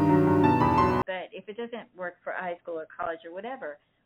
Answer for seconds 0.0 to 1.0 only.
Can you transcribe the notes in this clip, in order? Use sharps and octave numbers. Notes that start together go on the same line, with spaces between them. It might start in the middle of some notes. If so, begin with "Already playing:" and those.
Already playing: G2 D#3 A#5
F#3
G2
B2 A5
E2 B5
F#3 C6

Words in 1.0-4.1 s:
But if it doesn't work for high school or college or whatever,